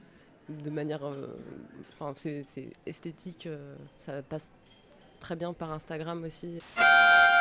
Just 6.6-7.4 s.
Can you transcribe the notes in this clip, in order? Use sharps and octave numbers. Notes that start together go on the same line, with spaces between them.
F5 G5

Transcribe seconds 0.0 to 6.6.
de manière. Enfin, c'est esthétique, ça passe très bien par Instagram aussi.